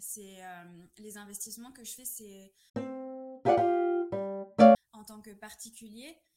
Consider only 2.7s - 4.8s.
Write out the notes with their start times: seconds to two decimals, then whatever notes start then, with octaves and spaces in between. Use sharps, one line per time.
2.76 C4
3.45 F4 G4 G#4 B4 D5 F#5
3.57 F4 G4
4.12 G3
4.58 A3 C#5 D5 F5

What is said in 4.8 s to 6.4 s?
en tant que particulier.